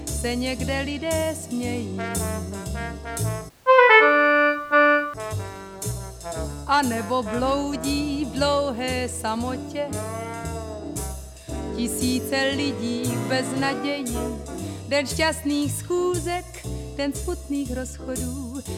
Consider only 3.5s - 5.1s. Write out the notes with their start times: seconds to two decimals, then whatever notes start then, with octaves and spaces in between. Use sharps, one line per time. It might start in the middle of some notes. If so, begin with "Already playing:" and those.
3.67 C5
3.78 B4
3.90 A4
4.01 D4
4.72 D4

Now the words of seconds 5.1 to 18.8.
A nebo bloudí v dlouhé samotě tisíce lidí bez naději. Den šťastných schůzek den smutných rozchodů,